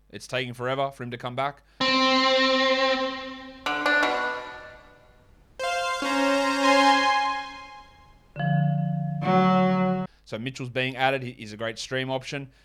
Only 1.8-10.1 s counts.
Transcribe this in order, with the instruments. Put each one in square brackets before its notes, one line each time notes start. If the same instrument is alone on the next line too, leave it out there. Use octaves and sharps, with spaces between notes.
[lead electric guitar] C4
[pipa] D3
D4
B2
[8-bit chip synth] C5 F5
C#4 C5 A#5
[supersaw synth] G#5 C6
[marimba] D3 F3
[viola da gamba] F#3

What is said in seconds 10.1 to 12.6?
So Mitchell's being added. He's a great stream option.